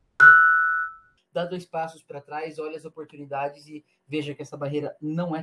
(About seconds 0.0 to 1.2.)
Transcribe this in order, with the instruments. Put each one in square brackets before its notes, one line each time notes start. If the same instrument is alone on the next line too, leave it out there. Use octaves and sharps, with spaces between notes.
[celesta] E6 F#6